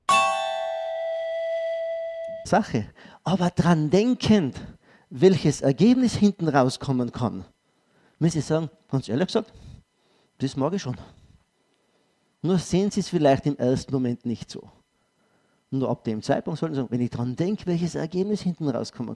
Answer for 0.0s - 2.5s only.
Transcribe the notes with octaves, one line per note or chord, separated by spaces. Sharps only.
E5 F#5 G5 A5 C#6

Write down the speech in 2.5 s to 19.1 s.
Sache, aber dran denkend, welches Ergebnis hinten rauskommen kann, muss ich sagen, ganz ehrlich gesagt, das mag ich schon. Nur sehen Sie es vielleicht im ersten Moment nicht so. Nur ab dem Zeitpunkt sollten Sie sagen, wenn ich daran denke, welches Ergebnis hinten rauskommen